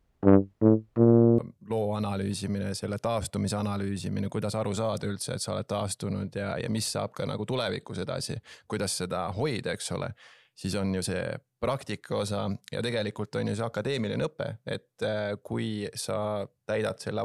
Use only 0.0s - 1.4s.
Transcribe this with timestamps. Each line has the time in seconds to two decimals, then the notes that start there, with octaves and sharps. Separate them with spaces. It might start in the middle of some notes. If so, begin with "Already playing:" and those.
0.25 G2
0.62 A2
0.97 A#2